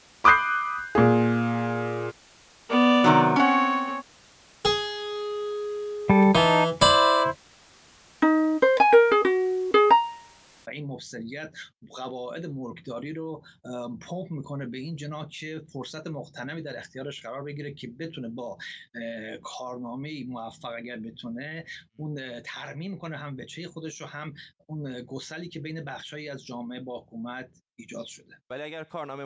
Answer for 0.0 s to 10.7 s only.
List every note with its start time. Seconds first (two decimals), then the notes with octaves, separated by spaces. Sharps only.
0.24 B5 D6 D#6 F#6 G6 C7
0.95 A#2 G#4
2.70 B3 D5
3.04 C3 D#3 F#3
3.36 C4 C#4 C#5 F#5
4.65 G#4
6.09 G3 A4
6.35 E3 D#4 A5
6.81 E4 C5 D5 B5
8.22 D#4
8.62 C5
8.80 G#5
8.93 A#4
9.11 G#4
9.25 F#4
9.74 G#4
9.90 A#5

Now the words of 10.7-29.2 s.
این مبصریت قواعد ملکداری رو پمپ می‌کنه به این جناح که فرصت مختنمی در اختیارش قرار بگیره که بتونه با کارنامه موفق اگر بتونه اون ترمیم کنه هم بچه خودش رو هم اون گسلی که بین بخشهایی از جامعه با حکومت ایجاد شده. ولی اگر کارنامه